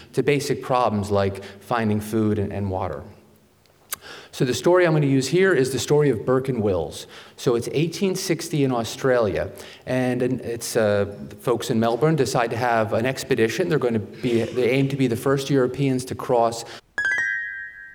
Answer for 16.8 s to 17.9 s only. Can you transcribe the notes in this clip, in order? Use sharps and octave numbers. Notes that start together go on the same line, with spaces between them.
G#6
G6
B6
A#6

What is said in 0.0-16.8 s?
to basic problems like finding food and, and water. So the story I'm going to use here is the story of Burke and Wills. So it's 1860 in Australia, and it's uh, folks in Melbourne decide to have an expedition. They're going to be they aim to be the first Europeans to cross